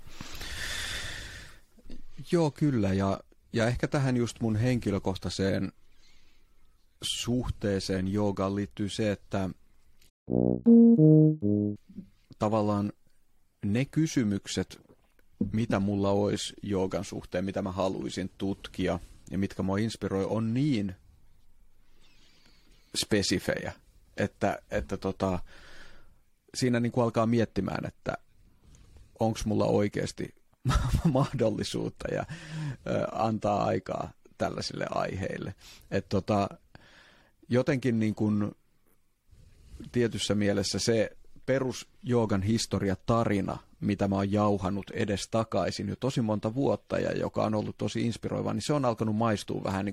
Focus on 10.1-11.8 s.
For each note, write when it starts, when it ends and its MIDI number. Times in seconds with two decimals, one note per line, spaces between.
10.29 10.52 35
10.66 10.93 58
10.98 11.29 51
11.43 11.69 44